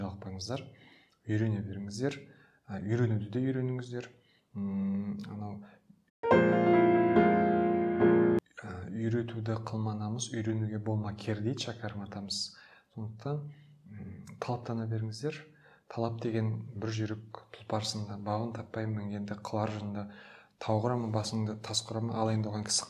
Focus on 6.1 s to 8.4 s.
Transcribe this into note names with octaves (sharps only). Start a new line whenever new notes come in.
A#4
A#2 F3 G#3 C5
F4
F4
E4
E4
A#2 F3 G#3 F4
A#2 F3 G#3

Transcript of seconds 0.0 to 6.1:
жалықпаңыздар үйрене беріңіздер үйренуді де үйреніңіздер. Анау